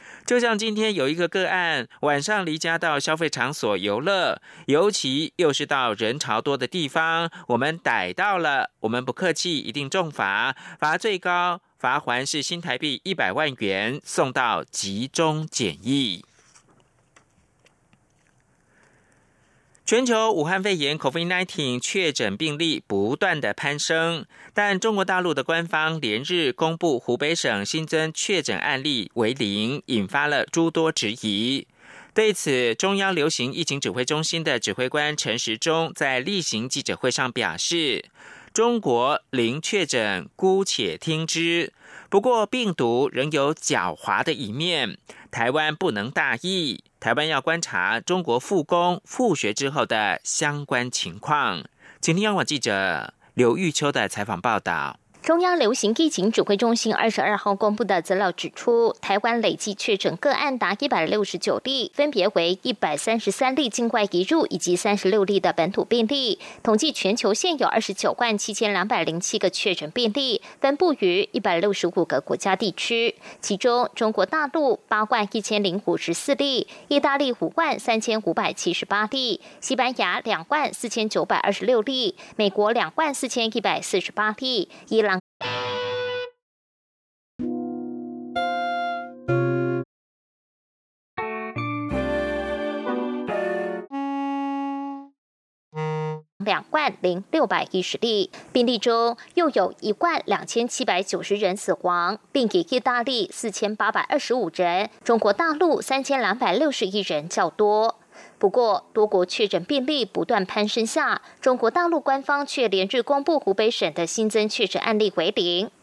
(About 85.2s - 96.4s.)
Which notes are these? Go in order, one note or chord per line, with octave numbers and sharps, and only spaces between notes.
B4 A5
B3 D#4 F4
C5 F5
C3 F4 C#5
A3 F#4 A4
A#2 D4 D6 C#7
C2 A3 C4 D4 F4 G4 D5 G5
B3 F#4 B4
F#3 A3 F4 F#4 G#4 D5 D#5
C#4
D#3